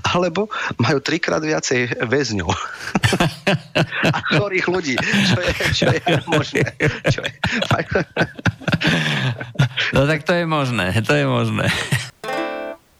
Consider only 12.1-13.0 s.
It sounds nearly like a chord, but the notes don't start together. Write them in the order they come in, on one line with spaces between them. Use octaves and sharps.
A3 C4 D4 E4